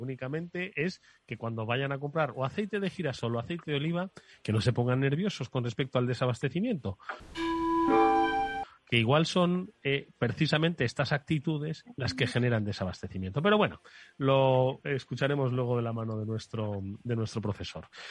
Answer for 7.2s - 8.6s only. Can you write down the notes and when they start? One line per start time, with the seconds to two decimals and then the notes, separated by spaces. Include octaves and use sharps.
7.36 E4
7.88 C#4 A4 G5 D6